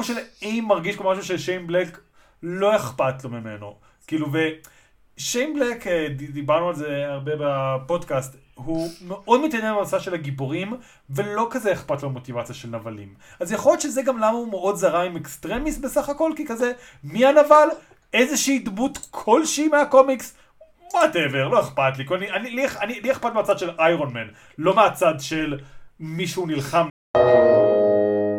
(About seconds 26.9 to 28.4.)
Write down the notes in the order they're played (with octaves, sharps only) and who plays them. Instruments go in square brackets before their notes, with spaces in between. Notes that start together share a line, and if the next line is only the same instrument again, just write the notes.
[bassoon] B2 [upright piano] D#5
[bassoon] A#2
G#2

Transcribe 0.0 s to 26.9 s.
של A.I.M. מרגיש כמו משהו ששיין בלק לא אכפת לו ממנו. כאילו, ושיין בלק, אה, דיברנו על זה הרבה בפודקאסט, הוא מאוד מתעניין במסע של הגיבורים, ולא כזה אכפת לו מוטיבציה של נבלים. אז יכול להיות שזה גם למה הוא מאוד זרם עם אקסטרמיס בסך הכל, כי כזה, מי הנבל? איזושהי דמות כלשהי מהקומיקס? whatever, לא אכפת לי. אני, אני, לי, אני, לי אכפת מהצד של איירון מן, לא מהצד של מישהו נלחם